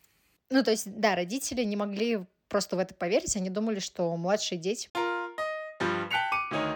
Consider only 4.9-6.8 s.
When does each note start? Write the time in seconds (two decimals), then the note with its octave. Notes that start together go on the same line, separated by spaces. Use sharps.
4.95 F4 A#4
5.38 D#5
5.80 G2 F3 G3
6.11 G5 A5 F#6 B6 C#7 F7
6.32 D6 C#7 D#7
6.51 D2 D#3 D#4 C#5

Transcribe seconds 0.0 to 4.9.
ну, то есть, да, родители не могли просто в это поверить, они думали, что младшие дети